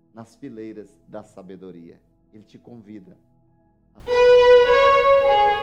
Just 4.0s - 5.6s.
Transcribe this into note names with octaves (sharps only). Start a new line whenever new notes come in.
B4
C#5
G#4